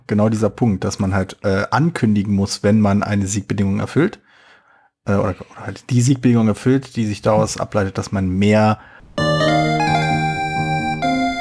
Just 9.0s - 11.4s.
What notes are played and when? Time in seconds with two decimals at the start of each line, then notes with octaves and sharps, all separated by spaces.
9.18 D#2 D5
9.40 D#3 D#5
9.48 F5
9.64 A#3
9.80 G#5
9.87 D#2 G5
9.95 F5
10.02 G5
10.11 D#2
10.34 D#2
10.56 D#2
10.80 D#2
11.02 C4 F5